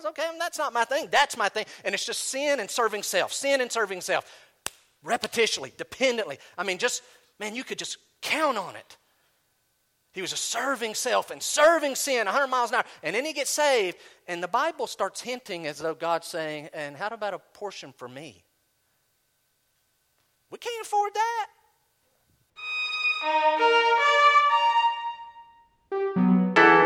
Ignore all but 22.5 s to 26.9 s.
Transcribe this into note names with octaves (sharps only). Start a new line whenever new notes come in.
D#6
D#4
A#4
D5
A#5
G4
F#3 B3
E3 E4 G#4 A4 F#5